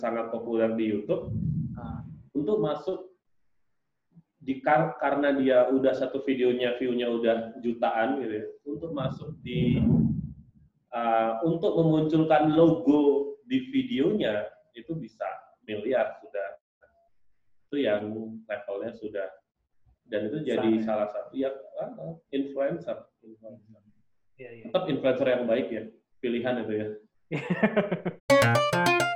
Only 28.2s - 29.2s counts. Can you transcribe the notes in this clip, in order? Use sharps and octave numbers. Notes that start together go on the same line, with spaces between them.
C#4
A#2
D5
F3
F4
F5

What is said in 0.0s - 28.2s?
sangat populer di YouTube Ah. untuk masuk di kar- karena dia udah satu videonya view-nya udah jutaan gitu ya, untuk masuk di uh, untuk memunculkan logo di videonya itu bisa miliar sudah itu yang levelnya sudah dan itu jadi ya. salah satu ya influencer, influencer. Iya, iya. tetap influencer yang baik ya pilihan itu ya